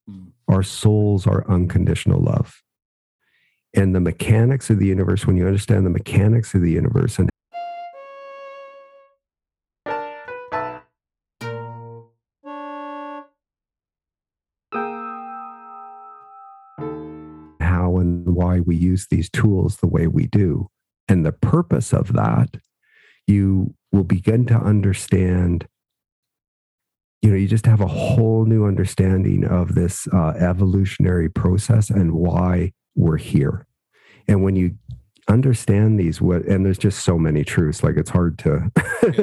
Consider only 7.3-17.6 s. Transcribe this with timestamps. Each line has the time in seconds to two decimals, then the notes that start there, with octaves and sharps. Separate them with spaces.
7.53 F5
7.95 C#5
9.86 D4 A#4 A5
10.28 B4
10.52 B1 B4 E5 A5
11.41 A#2 A#4
12.46 D4 C#5
14.72 A#3 G#4 G5 D#6 E6
16.78 D#2 A4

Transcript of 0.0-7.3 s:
Mm. Our souls are unconditional love and the mechanics of the universe, when you understand the mechanics of the universe and